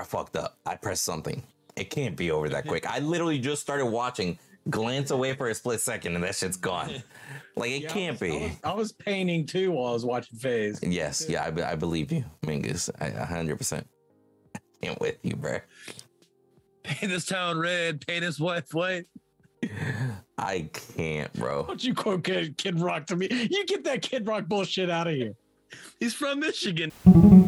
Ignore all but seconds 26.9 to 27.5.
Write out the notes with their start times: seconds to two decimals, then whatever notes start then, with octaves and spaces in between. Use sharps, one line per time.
27.06 F#3
27.15 E3
27.23 G#3
27.31 F#3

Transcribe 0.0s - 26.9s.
I fucked up. I pressed something. It can't be over that quick. I literally just started watching, glance away for a split second, and that shit's gone. Like it Yeah, can't was- I be. was, I was painting too while I was watching Phase. Yes, yeah, I, I believe you, Mingus. I a hundred percent. Can't with you, bro. Paint this town red. Paint his wife white. I can't, bro. Don't you quote Kid, Kid Rock to me? You get that Kid Rock bullshit out of here. He's from Michigan,